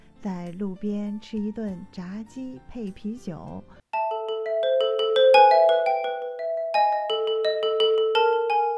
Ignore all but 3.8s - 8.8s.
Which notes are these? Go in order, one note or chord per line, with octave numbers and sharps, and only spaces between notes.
E5 A5
A4
A4
E5
C5
A4
A4
C5
B4 G#5
E5
B4
G5
B4
B4
E5
E5
D#5 G#5
D#5
A4
A4
D#5
A4
A4
A4
A#4 A5
A#4
A#4 G#5